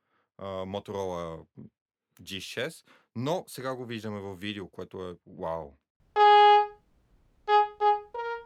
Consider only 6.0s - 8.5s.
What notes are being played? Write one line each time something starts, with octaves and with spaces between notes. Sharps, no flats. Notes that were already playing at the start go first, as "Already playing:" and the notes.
G#4
G#4
G#4
A#4